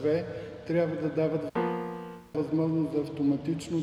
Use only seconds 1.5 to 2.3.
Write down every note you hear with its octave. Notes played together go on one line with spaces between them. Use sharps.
F3 A#3 B3 F4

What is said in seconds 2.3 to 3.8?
възможност за автоматично